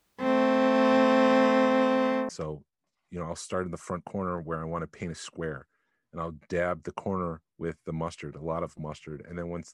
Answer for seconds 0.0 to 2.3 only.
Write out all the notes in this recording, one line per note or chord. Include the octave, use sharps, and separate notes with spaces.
A3 C4